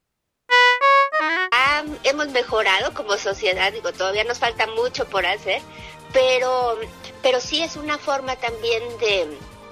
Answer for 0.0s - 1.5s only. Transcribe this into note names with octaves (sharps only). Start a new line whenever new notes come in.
B4
C#5
D#5
D#4
E4
F#4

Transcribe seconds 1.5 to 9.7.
hemos mejorado como sociedad, digo, todavía nos falta mucho por hacer, pero, pero sí es una forma también de,